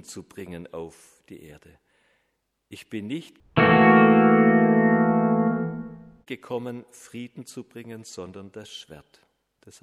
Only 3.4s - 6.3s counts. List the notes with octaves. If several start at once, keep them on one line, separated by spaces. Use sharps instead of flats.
E3 A3 A#3 F#4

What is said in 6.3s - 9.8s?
gekommen, Frieden zu bringen, sondern das Schwert. Das